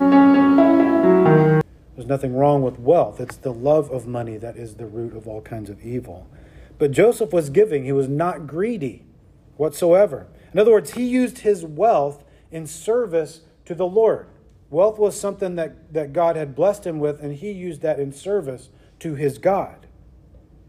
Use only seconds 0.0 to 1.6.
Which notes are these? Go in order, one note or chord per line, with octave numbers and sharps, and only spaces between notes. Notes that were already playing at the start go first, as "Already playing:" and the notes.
Already playing: F#3 C#4
C#4
C#4
E4
E4
F#3
D#3